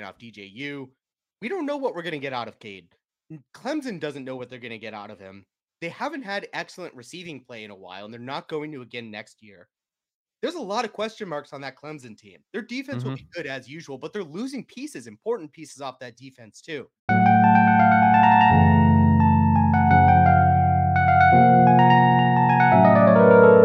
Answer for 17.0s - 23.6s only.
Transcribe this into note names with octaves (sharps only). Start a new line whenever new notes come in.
A2 F#3 A3 F#5
G5
A5
G5
F#5
F5
F#5
G#5
A5
A#5
A5
A#5
F#2 C#3 E3 A3
A5
G#5
F#5
F#2 C#3 F3 F#5
G5
F5
F#5
F5
F#5
C3 F3 A#3
G#5
A#5
A#5
A#5
A5
G#5
F#5
A2 F#3 A3 C#4 E5
D#5
D5
C#5
A#4
B4
A#4
A4